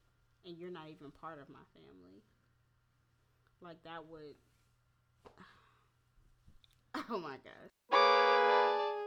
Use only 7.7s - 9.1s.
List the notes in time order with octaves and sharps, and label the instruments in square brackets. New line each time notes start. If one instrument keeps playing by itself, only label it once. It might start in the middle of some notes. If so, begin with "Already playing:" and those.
[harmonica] A#3 B4 [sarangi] G#4 [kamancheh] C#5 D6
[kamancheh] D5 A5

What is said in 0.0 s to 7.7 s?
and you're not even part of my family. Like that would. Oh my gosh!